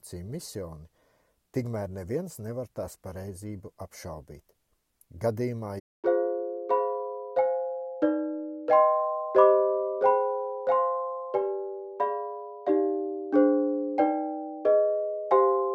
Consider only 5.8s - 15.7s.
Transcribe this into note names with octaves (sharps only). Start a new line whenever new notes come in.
F4 G#4 C5 F5
G#4 C5 F5 B5
C5 F5 G#5
D#4 B4 D5
B4 D#5 G5 C6
G4 C5 D#5 B5 D6
G#4 C5 G5 B5
C5 F5 G#5 C6
G4 B4 D5 G#5
G#4 D5 F5 B5
D#4 G4 D5 F5
D4 G#4 C5
D#4 B4 D5 G5
G#4 B4 D#5
G4 C5 F5 G#5 C6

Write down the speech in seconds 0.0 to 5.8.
acīm misioni, tikmēr neviens nevar tās pareizību apšaubīt. Gadījumā,